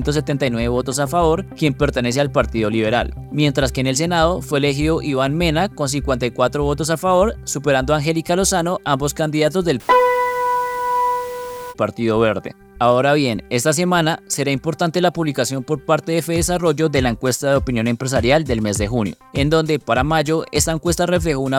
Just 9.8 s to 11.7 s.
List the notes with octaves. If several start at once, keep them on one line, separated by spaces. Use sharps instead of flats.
B4 B5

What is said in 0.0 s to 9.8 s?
179 votos a favor, quien pertenece al Partido Liberal, mientras que en el Senado fue elegido Iván Mena con 54 votos a favor, superando a Angélica Lozano, ambos candidatos del